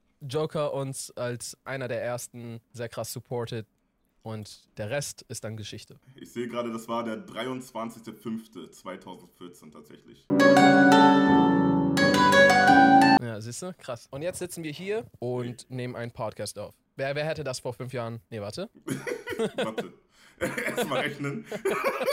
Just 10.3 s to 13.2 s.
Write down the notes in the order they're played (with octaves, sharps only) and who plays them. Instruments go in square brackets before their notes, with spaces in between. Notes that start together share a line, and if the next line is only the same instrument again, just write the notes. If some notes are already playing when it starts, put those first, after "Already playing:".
Already playing: [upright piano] C#3 G3 B3 D4 F#4
[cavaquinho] C#5
[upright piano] D3 G3 C#4 [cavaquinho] F#5
[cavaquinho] A4
[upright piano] E2 C#3 F#3
[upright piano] G2 D3 G3 B3 [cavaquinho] C#5
[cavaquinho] B4
C#5
F#5
[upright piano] D2 C#3 G3 C#4 E4 [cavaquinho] G5
[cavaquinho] A5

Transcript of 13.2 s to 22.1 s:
Ja, siehst du? Krass. Und jetzt sitzen wir hier und nehmen einen Podcast auf. Wer, wer hätte das vor fünf Jahren? Nee, warte. Warte. Erstmal rechnen.